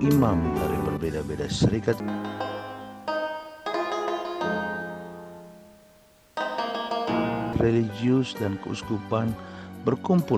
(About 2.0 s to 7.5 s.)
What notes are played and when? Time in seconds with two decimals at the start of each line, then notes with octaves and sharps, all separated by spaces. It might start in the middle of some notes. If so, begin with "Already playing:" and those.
Already playing: G#2 G#3 F4
2.08 C4
2.25 C4
2.40 C4
3.08 D#4
3.66 G#4
3.74 F4
3.92 G#4
4.08 F4
4.25 F4
4.41 F2 F3 G#3 D#4
6.37 D#4
6.41 C4
6.58 A#3
6.75 A#3
6.91 A#3
7.07 C2 A#2 F3 G#3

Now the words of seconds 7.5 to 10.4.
religius dan keuskupan berkumpul